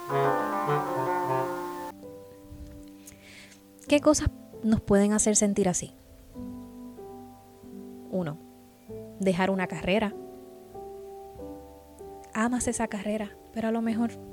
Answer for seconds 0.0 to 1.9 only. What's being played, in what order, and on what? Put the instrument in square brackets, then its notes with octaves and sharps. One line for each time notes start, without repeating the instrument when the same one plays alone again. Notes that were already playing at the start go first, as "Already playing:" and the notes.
Already playing: [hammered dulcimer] F4
[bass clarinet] C#3 [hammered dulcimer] B3 C#4
[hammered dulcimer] C4 D4
G#3
G3
[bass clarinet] D3 [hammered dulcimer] F#3
[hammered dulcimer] F3
[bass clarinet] C3
[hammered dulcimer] F3
[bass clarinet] C3